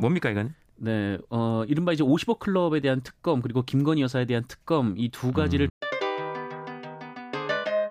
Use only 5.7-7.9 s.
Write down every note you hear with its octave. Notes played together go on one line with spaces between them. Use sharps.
D5
C5
D#4 G4 B4
D#3
B3
D#3
B3
D#3
B3
B3
D3 G#4 C5
G#3 B4 D5
G#3 C5 D#5